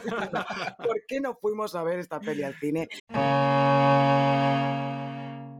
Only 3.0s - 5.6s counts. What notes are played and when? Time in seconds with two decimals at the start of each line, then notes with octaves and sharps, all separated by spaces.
3.12 C#3 A#3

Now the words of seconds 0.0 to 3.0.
¿Por qué no fuimos a ver esta peli al cine?